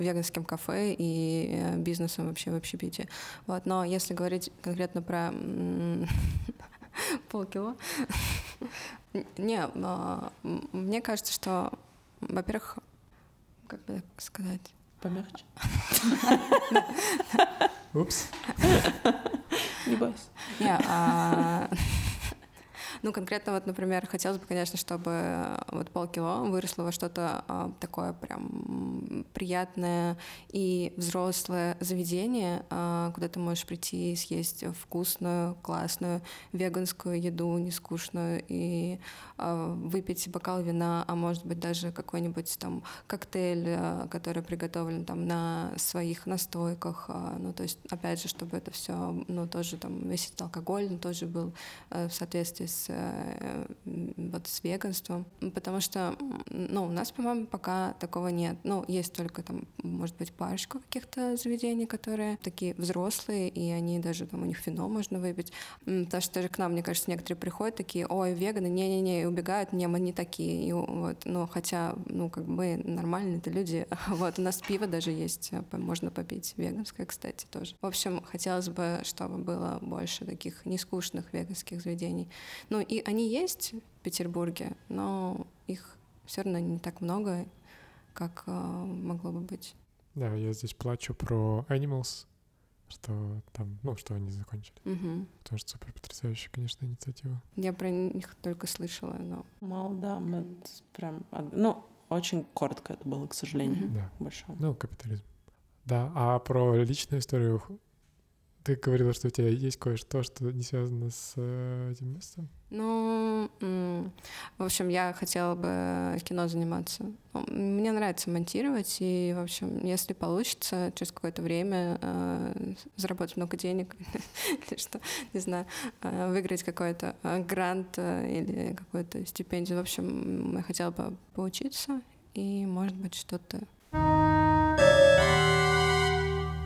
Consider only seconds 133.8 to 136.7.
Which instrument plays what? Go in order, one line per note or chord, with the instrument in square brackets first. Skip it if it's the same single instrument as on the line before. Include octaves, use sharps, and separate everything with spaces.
[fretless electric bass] G1 D#2 C3 [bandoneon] D#4
[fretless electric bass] E2 A#2 C#3 [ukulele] C#5 D5 [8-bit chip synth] E5 A5 G#6
[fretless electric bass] D#2 A#2 [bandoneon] G4 [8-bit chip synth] F#5 B5 C6